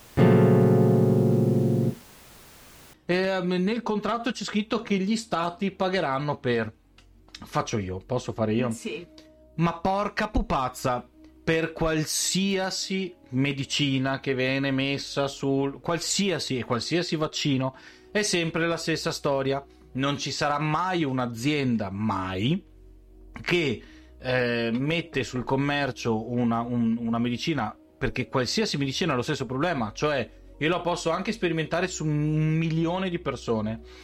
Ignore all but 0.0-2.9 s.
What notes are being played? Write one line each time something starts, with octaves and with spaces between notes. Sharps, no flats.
A#2 C#3 F3 F#3 A3